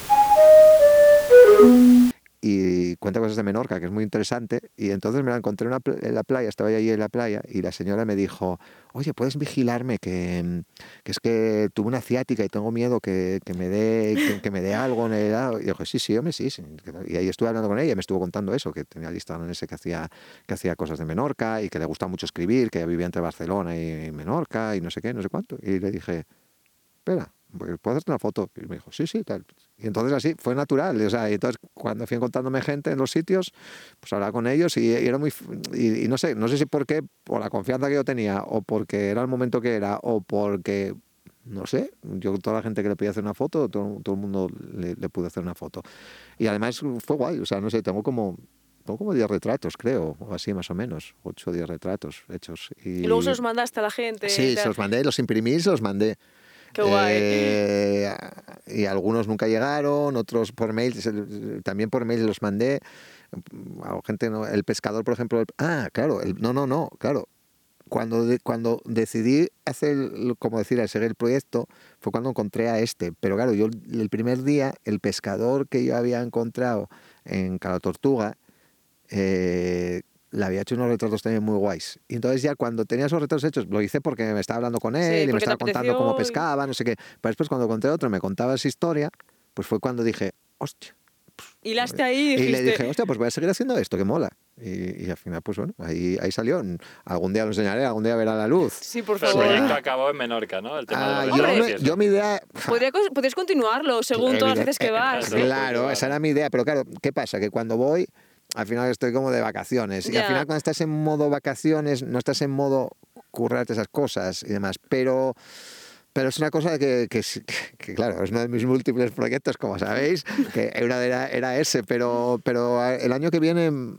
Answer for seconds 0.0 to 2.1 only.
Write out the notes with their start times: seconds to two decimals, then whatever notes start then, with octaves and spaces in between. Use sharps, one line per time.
0.10 G#5
0.36 D#5
0.79 D5
1.31 B4
1.46 G#4
1.61 B3